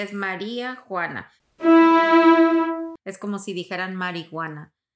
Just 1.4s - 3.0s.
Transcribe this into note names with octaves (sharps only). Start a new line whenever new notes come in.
E4